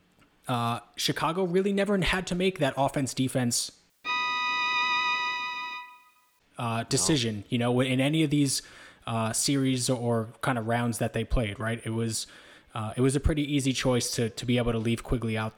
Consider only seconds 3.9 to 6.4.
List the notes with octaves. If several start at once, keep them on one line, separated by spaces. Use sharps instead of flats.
B5 D#6